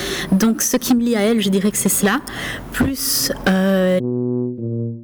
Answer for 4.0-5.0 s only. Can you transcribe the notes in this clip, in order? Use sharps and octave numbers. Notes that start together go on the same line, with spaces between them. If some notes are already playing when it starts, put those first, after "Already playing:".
Already playing: B2
A#2